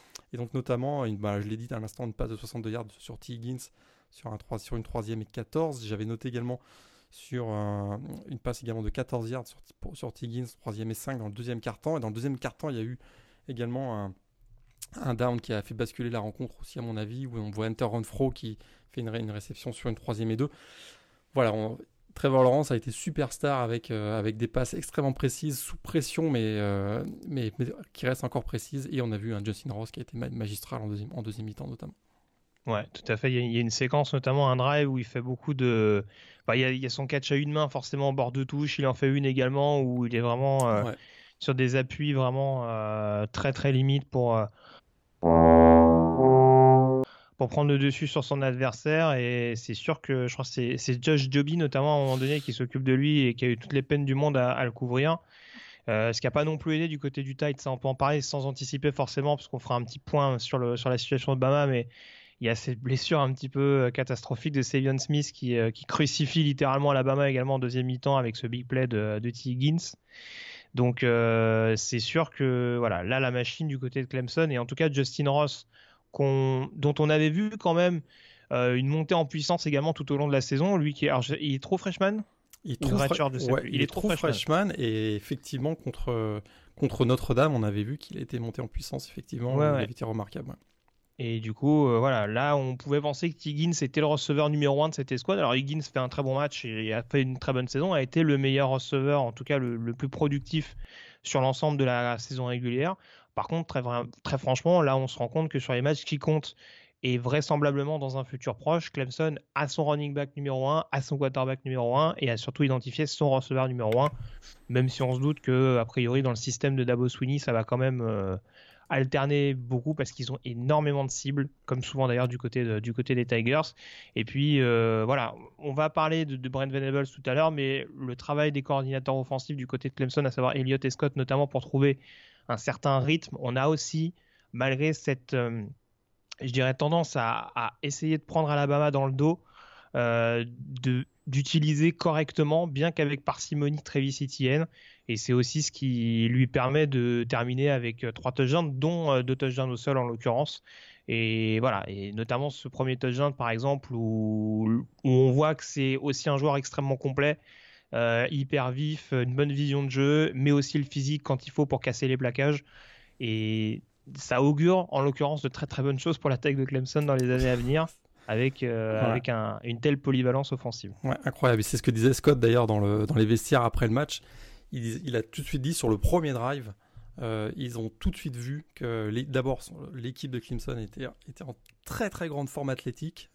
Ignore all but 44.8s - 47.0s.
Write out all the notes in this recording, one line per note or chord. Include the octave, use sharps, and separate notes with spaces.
E2
C3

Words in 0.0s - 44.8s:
Et donc notamment, bah, je l'ai dit à l'instant, une passe de 62 yards sur T. Higgins sur, un 3, sur une troisième et 14. J'avais noté également sur une passe également de 14 yards sur, Tiggins, troisième et 5 dans le deuxième quart-temps. Et dans le deuxième quart-temps, il y a eu également un, down qui a fait basculer la rencontre aussi, à mon avis, où on voit Enter Fro qui fait une, réception sur une troisième et deux. Voilà, on, Trevor Lawrence a été superstar avec, euh, avec des passes extrêmement précises, sous pression, mais, euh, mais, qui restent encore précises. Et on a vu un Justin Ross qui a été magistral en deuxième, en deuxième mi-temps notamment. Ouais, tout à fait. Il y, a, une séquence, notamment un drive où il fait beaucoup de. Bah, il, y a, son catch à une main, forcément, au bord de touche. Il en fait une également où il est vraiment euh, sur des appuis vraiment euh, très très limites pour euh,